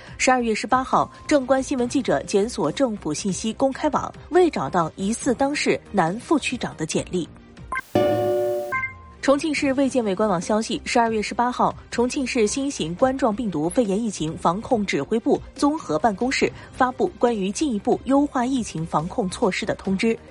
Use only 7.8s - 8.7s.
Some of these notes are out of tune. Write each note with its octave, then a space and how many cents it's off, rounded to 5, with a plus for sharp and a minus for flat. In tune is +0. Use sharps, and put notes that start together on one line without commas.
F#4 -35 D5 +0